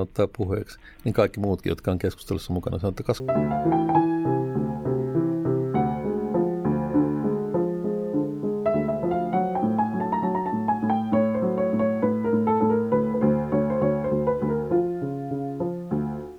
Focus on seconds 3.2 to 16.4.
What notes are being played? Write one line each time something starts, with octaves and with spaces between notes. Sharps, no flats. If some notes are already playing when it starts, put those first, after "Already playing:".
Already playing: C3
E5
D2
F5
E3
G5
G5
E3 G#5
C3
D2
C3
E3
C3
D2 F#5
G#3
F3
D2
D3
G#3
F3
G#3
D3
G#3
E5
D2
E5
F3
F5
F#3 F#5
G5
A2
G#5
F#3
A5
A#5
F#3 A5
A#5
A5
A2
G#5
A2
G5
A2 C#5
C5
F#3
C#5
A2
C#5
A2 B4
A#4
A2
A4
A2 A4
A#4
D2 B4
B4
D2 C5
D2 C#5
C5
D2 C#5
C5
D2
B4
D2
A#4
F3 F4
C#3
C#3
F3
D2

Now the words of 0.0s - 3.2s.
ottaa puheeksi, niin kaikki muutkin, jotka on keskustelussa mukana, sanoo, että kas